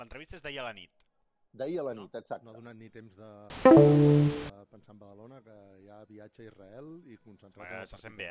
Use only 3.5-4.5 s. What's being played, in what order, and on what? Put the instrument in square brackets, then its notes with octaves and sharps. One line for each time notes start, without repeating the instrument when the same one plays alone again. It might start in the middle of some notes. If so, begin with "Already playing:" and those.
[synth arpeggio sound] C4
E4
D3